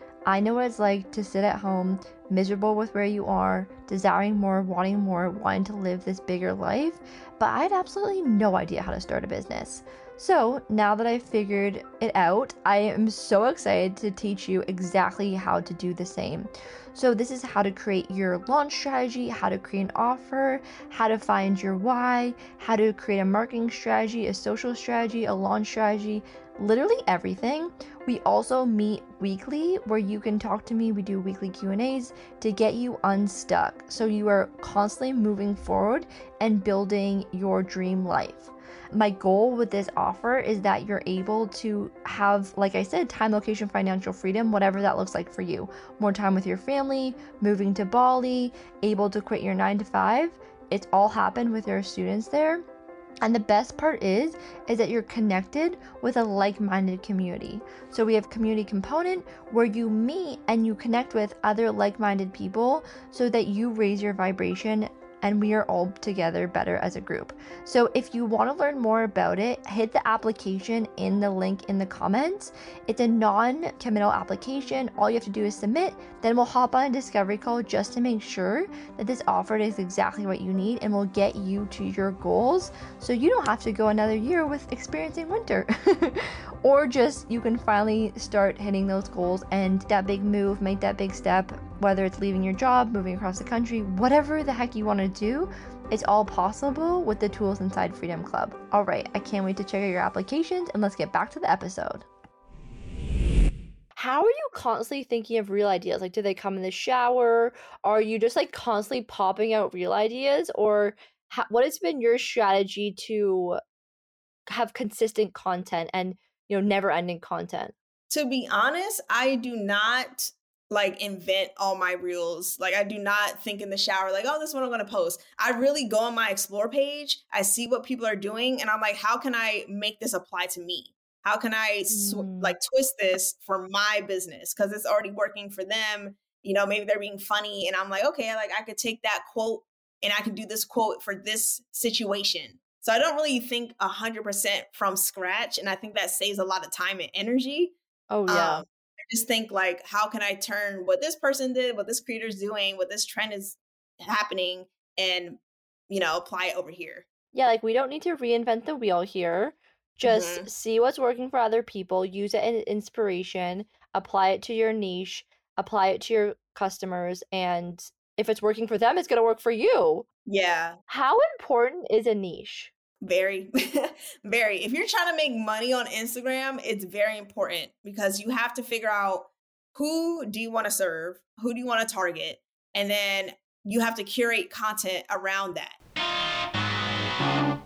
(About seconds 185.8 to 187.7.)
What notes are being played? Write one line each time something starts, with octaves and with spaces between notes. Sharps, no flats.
D#4 F4
G#2 F#3 B3
C#2 D4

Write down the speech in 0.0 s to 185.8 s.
I know what it's like to sit at home, miserable with where you are, desiring more, wanting more, wanting to live this bigger life, but I had absolutely no idea how to start a business. So now that I've figured it out, I am so excited to teach you exactly how to do the same. So, this is how to create your launch strategy, how to create an offer, how to find your why, how to create a marketing strategy, a social strategy, a launch strategy, literally everything. We also meet weekly where you can talk to me. We do weekly Q&As to get you unstuck so you are constantly moving forward and building your dream life. My goal with this offer is that you're able to have, like I said, time, location, financial freedom, whatever that looks like for you. More time with your family, moving to Bali, able to quit your nine to five. It's all happened with our students there and the best part is is that you're connected with a like-minded community. So we have community component where you meet and you connect with other like-minded people so that you raise your vibration and we are all together better as a group. So if you want to learn more about it, hit the application in the link in the comments. It's a non committal application. All you have to do is submit, then we'll hop on a discovery call just to make sure that this offer is exactly what you need and will get you to your goals so you don't have to go another year with experiencing winter. or just you can finally start hitting those goals and that big move, make that big step, whether it's leaving your job, moving across the country, whatever the heck you want to do, it's all possible with the tools inside Freedom Club. All right, I can't wait to check out your applications and let's get back to the episode. How are you constantly thinking of reel ideas? Like, do they come in the shower? Are you just like constantly popping out reel ideas? Or ha- what has been your strategy to have consistent content and you know never ending content to be honest i do not like invent all my reels like i do not think in the shower like oh this one i'm going to post i really go on my explore page i see what people are doing and i'm like how can i make this apply to me how can i sw- mm. like twist this for my business because it's already working for them you know maybe they're being funny and i'm like okay like i could take that quote and i could do this quote for this situation so I don't really think 100% from scratch. And I think that saves a lot of time and energy. Oh, yeah. Um, just think, like, how can I turn what this person did, what this creator is doing, what this trend is happening, and, you know, apply it over here? Yeah, like, we don't need to reinvent the wheel here. Just mm-hmm. see what's working for other people, use it as inspiration, apply it to your niche, apply it to your customers, and if it's working for them, it's going to work for you. Yeah. How important is a niche? Very, very. If you're trying to make money on Instagram, it's very important because you have to figure out who do you want to serve, who do you want to target, and then you have to curate content around that.